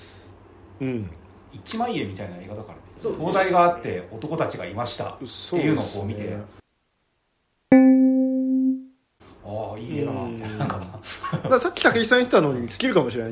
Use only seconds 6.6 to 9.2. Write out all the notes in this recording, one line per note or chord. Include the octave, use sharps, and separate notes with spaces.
C4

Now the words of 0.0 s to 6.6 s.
うん。一枚絵みたいな映画だからね。灯台があって男たちがいましたっていうのをこう見て、